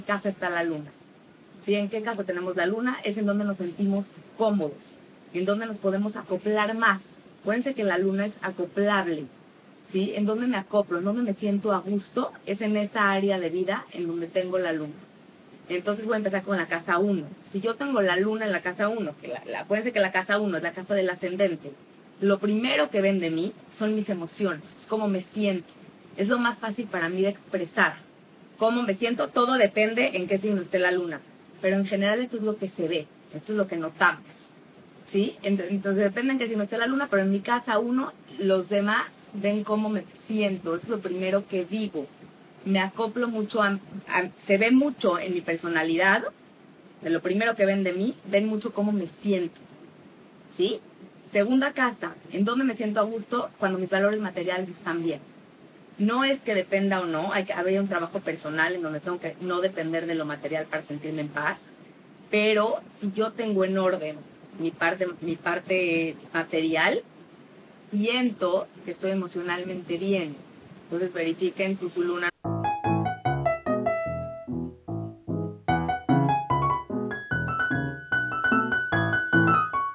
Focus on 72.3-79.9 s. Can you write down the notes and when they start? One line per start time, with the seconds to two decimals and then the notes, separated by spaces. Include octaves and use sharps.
72.44 A1
72.64 G#5
72.84 A2 E3 G#5
73.05 F#5
73.25 C#2 F#5
73.46 E5
73.66 B2 G#3 D#5
73.86 E5
74.06 E1
74.47 E2 B2
74.88 A1
75.27 G#2 E3 G#3
75.68 E2 F#5
75.89 F#5
76.09 C#3 E3 F#5
76.29 G#5
76.50 C#2 B5
76.62 C#6
76.70 B5
76.90 B2 G#3
77.11 G#6
77.31 E1 F#6
77.48 E6
77.59 F#6
77.70 D#2 C#3 G#6
78.11 B1 F#6
78.32 E6
78.44 F#6
78.51 B2 A3 E6
78.72 F#6
78.92 A1 G#6
79.13 F#6
79.33 A2 E3 F#6
79.47 E6
79.54 D#6
79.73 C#6